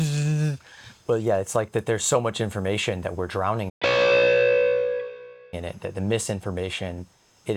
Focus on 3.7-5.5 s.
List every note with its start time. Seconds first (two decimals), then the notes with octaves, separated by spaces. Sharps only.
3.84 B4 C#5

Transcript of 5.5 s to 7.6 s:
in it. That the misinformation. It